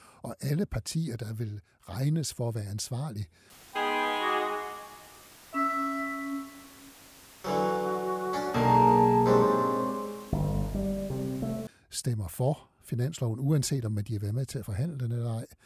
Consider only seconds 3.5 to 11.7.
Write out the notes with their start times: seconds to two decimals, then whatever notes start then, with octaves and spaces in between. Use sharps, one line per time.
3.75 G#3 B3 D#4 G#4 G5 B5
4.21 F#4 D#5 D6
5.54 C#4 E5
7.45 D3 E3 F#3 F#4
8.33 C#4 D4
8.54 B1 D3 D#3 A#3 G#4 A#4 A5
9.26 G#2 C4 D4 G4 C#5
10.32 G1
10.75 G3
11.10 C3
11.42 A3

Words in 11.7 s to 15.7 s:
stemmer for finansloven, uanset om de er været med til at forhandle den eller ej,